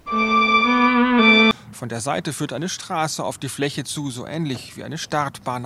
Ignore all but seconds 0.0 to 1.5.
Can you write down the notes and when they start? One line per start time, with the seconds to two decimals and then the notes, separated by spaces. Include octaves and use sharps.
0.11 A3 D6
0.65 B3
1.19 A3 D6